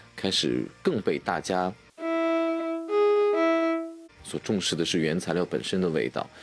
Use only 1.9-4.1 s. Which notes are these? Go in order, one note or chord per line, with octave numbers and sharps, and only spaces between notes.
E4
G#4
E4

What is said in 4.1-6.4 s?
所重视的是原材料本身的味道，